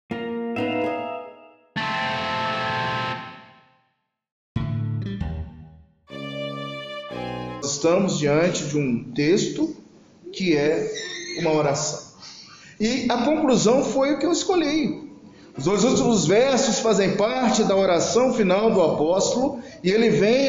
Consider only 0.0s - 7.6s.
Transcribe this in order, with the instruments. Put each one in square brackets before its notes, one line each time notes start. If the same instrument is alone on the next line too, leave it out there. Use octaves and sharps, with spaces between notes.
[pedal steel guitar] A#3 A#4 A#5 [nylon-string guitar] F4
[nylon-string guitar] B3 D#4 B4 [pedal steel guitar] E5 F5 A#5
[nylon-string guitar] G#4 D#5
[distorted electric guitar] A3 C4
[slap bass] A2 D3
F#3 G3
D#2
[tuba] C#2 [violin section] D5
[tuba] B1 [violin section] C4 G#5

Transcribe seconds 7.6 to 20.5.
estamos diante de um texto que é uma oração. E a conclusão foi o que eu escolhi. Os dois últimos versos fazem parte da oração final do apóstolo e ele vem